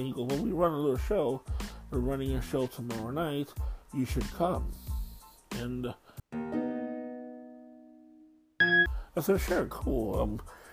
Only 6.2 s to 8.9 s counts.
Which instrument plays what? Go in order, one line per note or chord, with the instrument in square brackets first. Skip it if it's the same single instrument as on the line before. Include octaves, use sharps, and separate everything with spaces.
[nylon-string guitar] D#2
B3 D#4 D#5
[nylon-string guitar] F3 [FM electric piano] G#6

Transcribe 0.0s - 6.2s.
And he goes, well, we run a little show. We're running a show tomorrow night. You should come. And